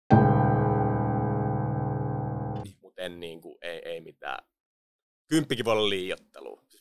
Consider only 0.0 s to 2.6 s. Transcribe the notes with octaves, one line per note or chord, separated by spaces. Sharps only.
D#1 C#2 G5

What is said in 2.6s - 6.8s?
niin. Mutta en niinku, ei, ei mitään. Kymppikin voi olla liiottelu.